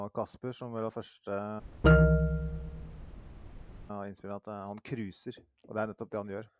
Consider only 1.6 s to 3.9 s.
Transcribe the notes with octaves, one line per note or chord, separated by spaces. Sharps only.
C2 D#3 E3 A#4 D#5 F6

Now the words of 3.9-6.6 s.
innspiller, at eh, han cruiser. Og det er nettopp det han gjør.